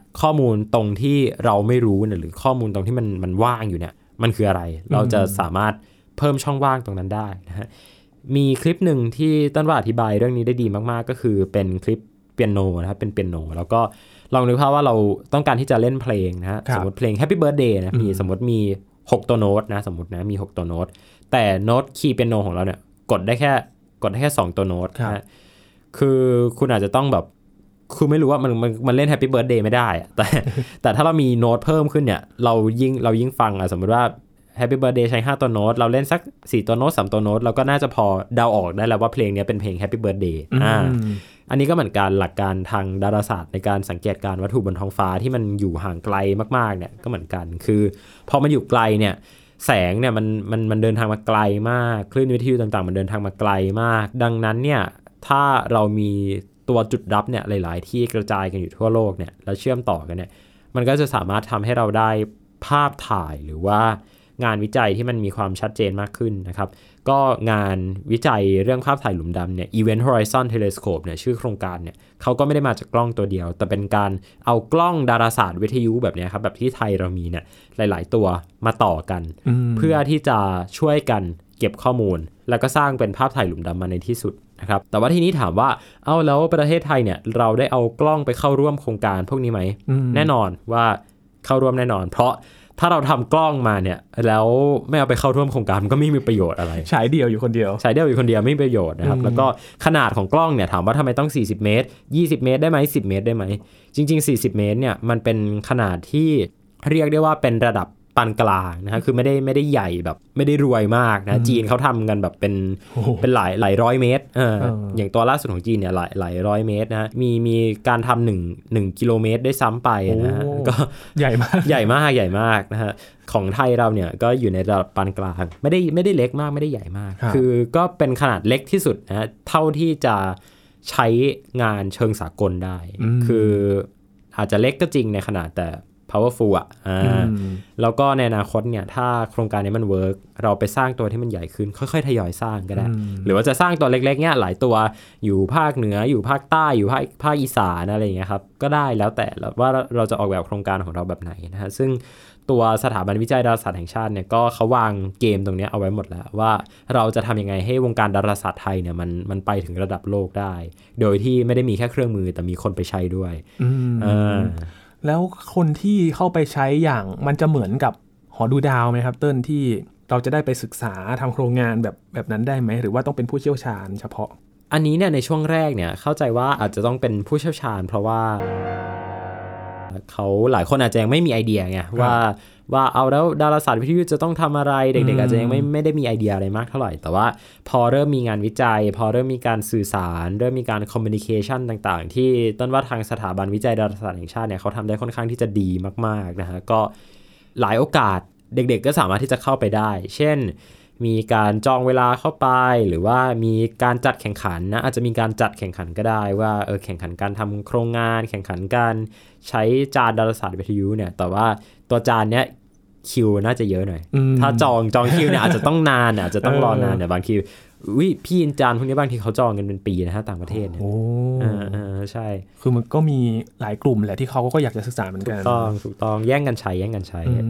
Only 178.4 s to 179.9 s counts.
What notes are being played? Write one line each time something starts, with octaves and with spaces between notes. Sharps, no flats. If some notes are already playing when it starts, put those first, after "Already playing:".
Already playing: G1 F#2 D#3 F#3 A#3 F5
F5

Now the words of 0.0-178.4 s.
ข้อมูลตรงที่เราไม่รู้เนี่ยหรือข้อมูลตรงที่มันมันว่างอยู่เนี่ย มันคืออะไร เราจะสามารถเพิ่มช่องว่างตรงนั้นได้นะฮะมีคลิปหนึ่งที่ต้นว่าอธิบายเรื่องนี้ได้ดีมากๆ ก็คือเป็นคลิปเปียโนนะครับเป็นเปียโน แล้วก็ลองนึกภาพว่าเรา ต้องการที่จะเล่นเพลงนะฮะครับสมมติเพลง Happy Birthday นะมีสมมติมี 6 ตัวโน้ตนะสมมตินะมี 6 ตัวโน้ต แต่โน้ตคีย์เปียโนของเราเนี่ยกดได้แค่ กดได้แค่ 2 ตัวโน้ตครับนะฮะ คือคุณอาจจะต้องแบบ คือไม่รู้ว่ามันมันมันเล่น Happy Birthday ไม่ได้อะแต่ แต่ถ้าเรามีโน้ตเพิ่มขึ้นเนี่ย เรายิ่งเรายิ่งฟังอะสมมติว่า Happy Birthday ใช้ 5 ตัวโน้ต เราเล่นสัก 4 ตัวโน้ต 3 ตัวโน้ต เราก็น่าจะพอเดาออกได้แล้วว่าเพลงเนี้ยเป็นเพลง Happy Birthday อ่า อันนี้ก็เหมือนการหลักการทางดาราศาสตร์ในการสังเกตการณ์วัตถุบนท้องฟ้าที่มันอยู่ห่างไกลมากๆเนี่ยก็เหมือนกัน คือพอมันอยู่ไกลเนี่ยแสงเนี่ยมันมันมันเดินทางมาไกลมาก คลื่นวิทยุต่างๆ มันเดินทางมาไกลมาก ดังนั้นเนี่ยถ้าเรามีตัวจุดรับเนี่ยหลาย ๆ ที่กระจายกันอยู่ทั่วโลกเนี่ยแล้วเชื่อมต่อกันเนี่ยมันก็จะสามารถทำให้เราได้ภาพถ่ายหรือว่างานวิจัยที่มันมีความชัดเจนมากขึ้นนะครับก็งาน วิจัยเรื่องภาพถ่ายหลุมดำเนี่ย Event Horizon Telescope เนี่ยชื่อโครงการเนี่ยเขาก็ไม่ได้มาจากกล้องตัวเดียว แต่เป็นการ เอากล้องดาราศาสตร์วิทยุแบบเนี้ยครับ แบบที่ไทยเรามีเนี่ยหลาย ๆ ตัวมาต่อกันเพื่อที่จะช่วยกันเก็บข้อมูล แล้วก็สร้างเป็นภาพถ่ายหลุมดำมาในที่สุดนะครับแต่ว่าทีนี้ถามว่าเอาแล้วประเทศไทยเนี่ยเราได้เอากล้องไปเข้าร่วมโครงการพวกนี้ไหมแน่นอนว่าเข้าร่วมแน่นอน เพราะถ้าเราทำกล้องมาเนี่ย แล้วไม่เอาไปเข้าร่วมโครงการมันก็ไม่มีประโยชน์อะไรฉายเดียวอยู่คนเดียวใช้เดียวอยู่คนเดียวไม่มีประโยชน์นะครับอืมแล้วก็ ขนาดของกล้องเนี่ยถามว่าทำไมต้อง 40 เมตร 20 เมตรได้ไหม10 เมตรได้ไหม จริง ๆ 40 เมตรเนี่ยมันเป็น ขนาดที่เรียกได้ว่าเป็นระดับปานกลางนะฮะคือไม่ได้ไม่ได้ใหญ่แบบไม่ได้รวยมากนะจีนเขาทำกันแบบเป็นโอ้โหเป็นหลายหลายร้อยเมตรเออเออออย่างตัวล่าสุดของจีนเนี่ยหลายหลายร้อยเมตรนะฮะมีมีการทำหนึ่งหนึ่งกิโลเมตรได้วยซ้ำไปนะฮะโอ้ก็ใหญ่มากใหญ่มากใหญ่มากนะฮะของไทยเราเนี่ยก็อยู่ในระดับปานกลาง ไม่ได้ไม่ได้เล็กมากไม่ได้ใหญ่มากครับคือก็เป็นขนาดเล็กที่สุดนะฮะเท่าที่จะใช้งานเชิงสากลได้คืออาจจะเล็กก็จริงในขนาดแต่ powerful อะอ่าอืมแล้วก็ในอนาคตเนี่ยถ้าโครงการนี้มันเวิร์กเราไปสร้างตัวที่มันใหญ่ขึ้น ค่อยๆ ทยอยสร้างก็ได้อืมหรือว่าจะสร้างตัวเล็กๆเนี่ยหลายตัว อยู่ภาคเหนืออยู่ภาคใต้อยู่ภาคภาคอีสานอะไรอย่างเงี้ยครับก็ได้แล้วแต่ว่าเราจะออกแบบโครงการของเราแบบไหนนะฮะซึ่งตัวสถาบันวิจัยดาราศาสตร์แห่งชาติเนี่ยก็เขาวางเกมตรงเนี้ยเอาไว้หมดแล้ว ว่าเราจะทำยังไงให้วงการดาราศาสตร์ไทยเนี่ยมันมันไปถึงระดับโลกได้โดยที่ไม่ได้มีแค่เครื่องมือแต่มีคนไปใช้ด้วยอืมอ่าแล้วคนที่เข้าไปใช้อย่างมันจะเหมือนกับหอดูดาวไหมครับ เติ้ลที่เราจะได้ไปศึกษาทำโครงงานแบบแบบนั้นได้ไหม หรือว่าต้องเป็นผู้เชี่ยวชาญเฉพาะอันนี้เนี่ยในช่วงแรกเนี่ยเข้าใจว่าอาจจะต้องเป็นผู้เชี่ยวชาญ เพราะว่า